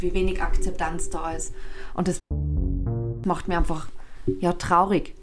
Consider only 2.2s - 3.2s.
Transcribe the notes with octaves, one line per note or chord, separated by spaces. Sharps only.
D2
F#1
A#2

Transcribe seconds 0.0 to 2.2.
wie wenig Akzeptanz da ist. Und das